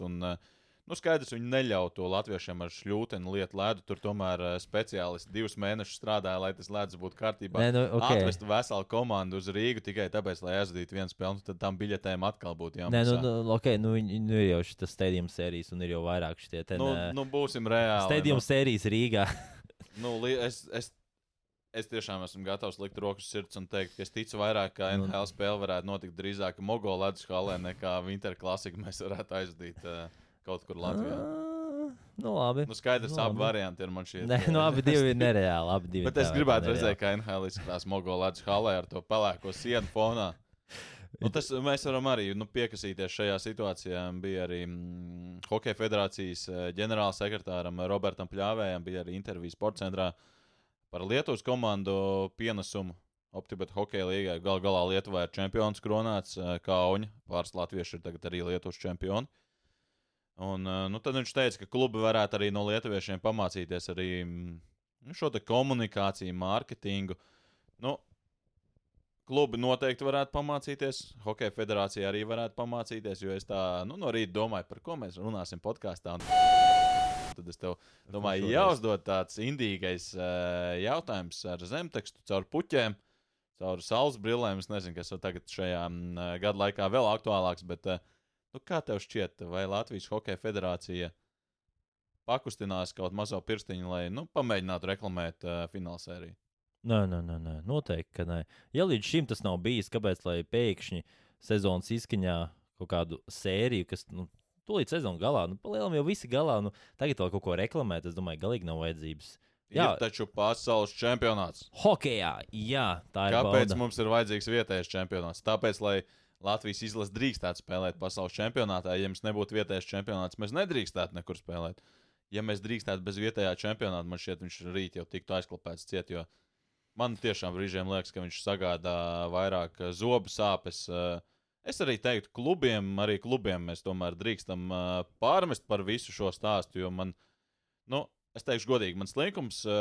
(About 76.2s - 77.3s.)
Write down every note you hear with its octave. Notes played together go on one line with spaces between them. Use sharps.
F#5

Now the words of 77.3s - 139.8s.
Tad es tev domāju, jāuzdod tāds indīgais uh, jautājums ar zemtekstu caur puķiem. Caur saules brillēm. Es nezinu, kas tagad šajā mm, gada laikā vēl aktuālāks. Bet, uh, nu, kā tev šķiet, vai Latvijas Hokeja federācija pakustinās kaut mazo pirkstiņu, lai nu, pamēģinātu reklamēt uh, finālsēriju? Nē, nē, nē, nē, noteikti, ka nē. Ja līdz šim tas nav bijis, kāpēc lai pēkšņi sezonas izskaņā kaut kādu sēriju, kas, nu, tūlīt sezonas galā, nu, palielam jau visi galā, nu, tagad vēl kaut ko reklamēt, es domāju, galīgi nav vajadzības. Jā. Ir taču pasaules čempionāts. Hokejā, jā, tā ir Kāpēc bauda. mums ir vajadzīgs vietējais čempionāts? Tāpēc, lai Latvijas izlase drīkstētu spēlēt pasaules čempionātā. Ja mums nebūtu vietējais čempionāts, mēs nedrīkstētu nekur spēlēt. Ja mēs drīkstētu bez vietējā čempionāta, man šķiet, viņš rīt jau tiktu aizklāpēts ciet. Man tiešām brīžiem liekas, ka viņš sagādā vairāk eh, zobu sāpes. eh. Es arī teiktu, klubiem, arī klubiem mēs tomēr drīkstam eh, pārmest par visu šo stāstu, jo man, nu, es teikšu godīgi, man slinkums